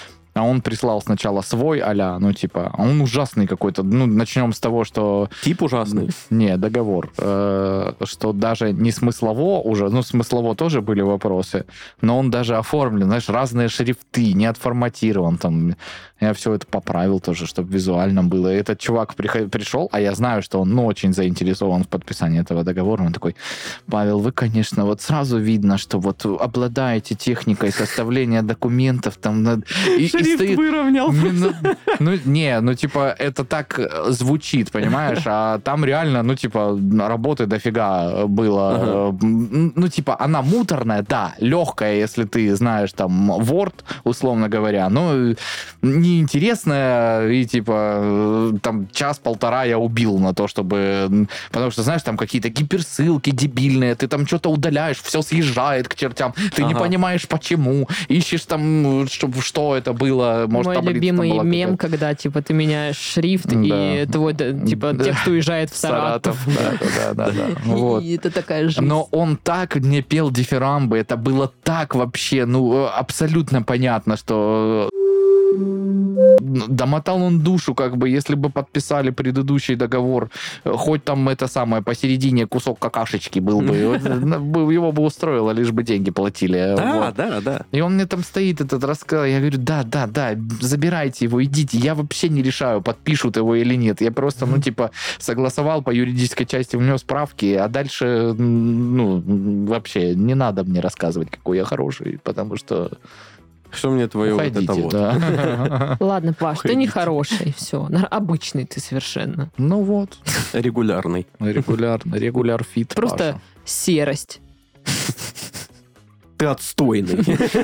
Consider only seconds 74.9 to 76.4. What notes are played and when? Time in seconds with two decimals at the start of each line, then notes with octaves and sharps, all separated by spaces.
74.92 G4
75.55 G3
76.16 C5